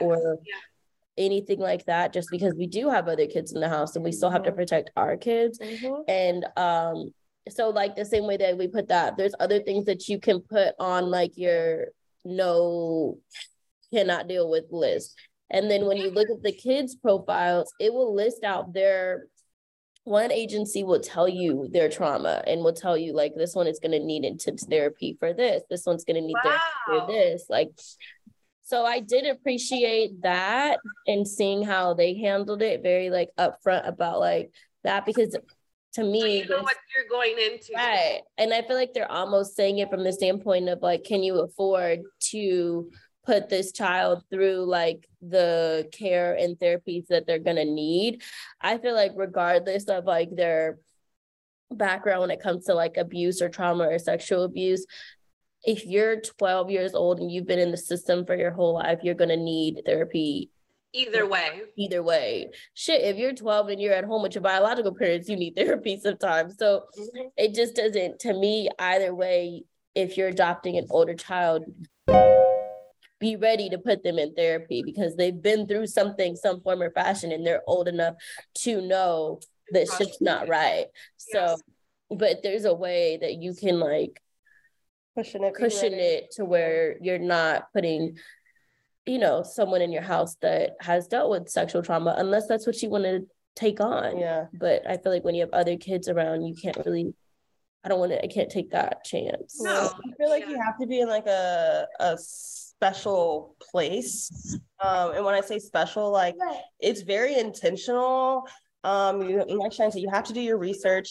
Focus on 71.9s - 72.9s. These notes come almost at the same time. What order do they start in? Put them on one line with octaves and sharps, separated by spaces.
C5 D#5 F#5